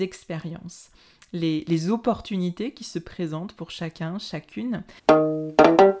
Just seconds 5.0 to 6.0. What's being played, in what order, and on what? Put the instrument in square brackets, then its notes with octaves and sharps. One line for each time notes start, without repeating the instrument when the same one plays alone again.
[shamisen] D#3
D#3
E3
G3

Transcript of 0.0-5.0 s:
expériences. Les, opportunités qui se présentent pour chacun, chacune,